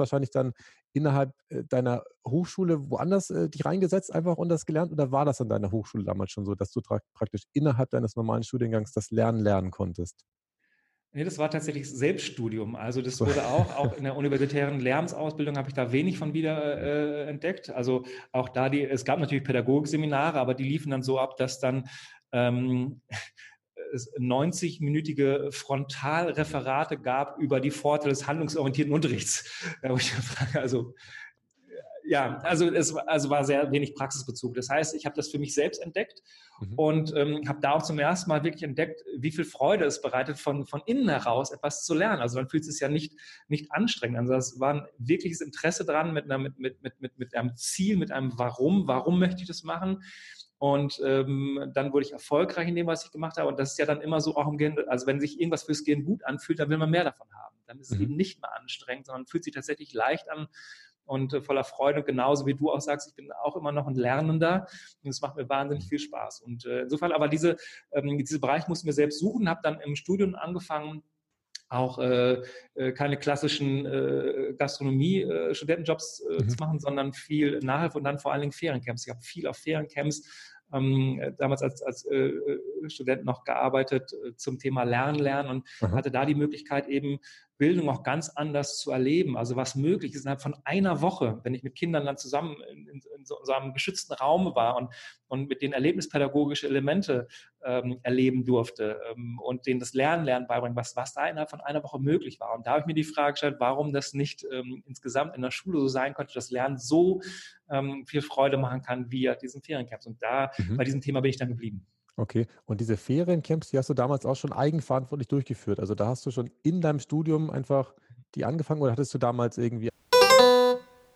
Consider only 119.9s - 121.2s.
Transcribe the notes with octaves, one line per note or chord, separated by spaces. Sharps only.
B4
G4
C5
B3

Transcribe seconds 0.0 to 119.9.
wahrscheinlich dann innerhalb äh, deiner Hochschule woanders äh, dich reingesetzt einfach und das gelernt oder war das an deiner Hochschule damals schon so, dass du praktisch innerhalb deines normalen Studiengangs das Lernen lernen konntest? Nee, das war tatsächlich Selbststudium. Also das wurde auch, auch in der universitären Lehramtsausbildung habe ich da wenig von wieder äh, entdeckt. Also auch da die, es gab natürlich Pädagogikseminare, aber die liefen dann so ab, dass dann ähm, es 90-minütige Frontalreferate gab über die Vorteile des handlungsorientierten Unterrichts. Wo ich frage, also ja, also es also war sehr wenig Praxisbezug. Das heißt, ich habe das für mich selbst entdeckt mhm. und ähm, habe da auch zum ersten Mal wirklich entdeckt, wie viel Freude es bereitet, von, von innen heraus etwas zu lernen. Also man fühlt es ja nicht, nicht anstrengend. Also es war ein wirkliches Interesse dran mit, einer, mit, mit, mit, mit, mit einem Ziel, mit einem Warum, warum möchte ich das machen? Und ähm, dann wurde ich erfolgreich in dem, was ich gemacht habe. Und das ist ja dann immer so auch im Gehirn, also wenn sich irgendwas fürs Gehirn gut anfühlt, dann will man mehr davon haben. Dann ist es mhm. eben nicht mehr anstrengend, sondern fühlt sich tatsächlich leicht an und äh, voller Freude. Und genauso wie du auch sagst, ich bin auch immer noch ein Lernender und es macht mir wahnsinnig viel Spaß. Und äh, insofern aber diese, ähm, diese Bereich mussten wir selbst suchen, habe dann im Studium angefangen, auch äh, äh, keine klassischen äh, Gastronomie-Studentenjobs äh, mhm. zu machen, sondern viel Nachhilfe und dann vor allen Dingen Feriencamps. Ich habe viel auf Feriencamps ähm, damals als, als äh, Student noch gearbeitet äh, zum Thema Lernen, Lernen und Aha. hatte da die Möglichkeit eben Bildung auch ganz anders zu erleben. Also was möglich ist innerhalb von einer Woche, wenn ich mit Kindern dann zusammen in, in, in so, einem geschützten Raum war und, und mit den erlebnispädagogische Elemente ähm, erleben durfte ähm, und denen das Lernen, Lernen beibringen, was, was da innerhalb von einer Woche möglich war. Und da habe ich mir die Frage gestellt, warum das nicht ähm, insgesamt in der Schule so sein konnte, dass Lernen so ähm, viel Freude machen kann wie at diesen Feriencamps. Und da, mhm. bei diesem Thema bin ich dann geblieben. Okay, und diese Feriencamps, die hast du damals auch schon eigenverantwortlich durchgeführt. Also da hast du schon in deinem Studium einfach die angefangen oder hattest du damals irgendwie